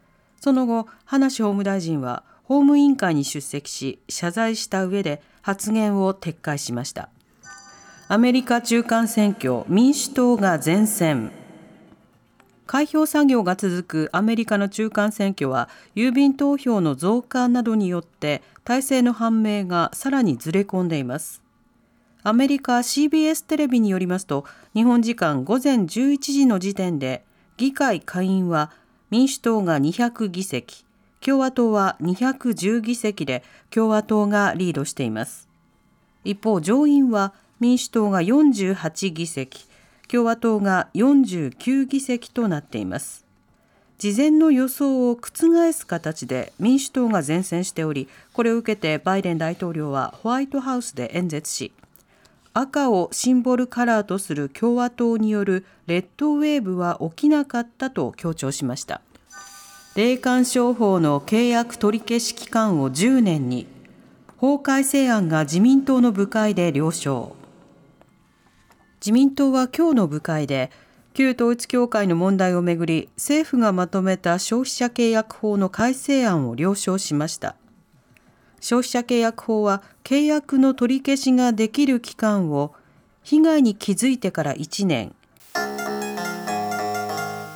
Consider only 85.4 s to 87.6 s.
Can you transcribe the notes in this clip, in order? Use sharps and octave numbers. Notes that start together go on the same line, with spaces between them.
C#2 F4
F5
C#2
G#5
F3
F5
G#2 G#5
F5
G#2
F5
D#3
F5